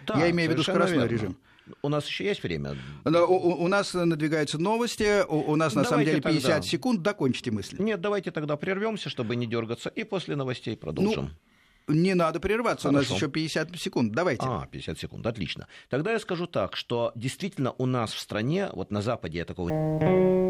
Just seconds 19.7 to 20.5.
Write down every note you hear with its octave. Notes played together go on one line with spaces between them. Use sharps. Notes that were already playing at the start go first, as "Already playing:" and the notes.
Already playing: D#3
D#3
F#3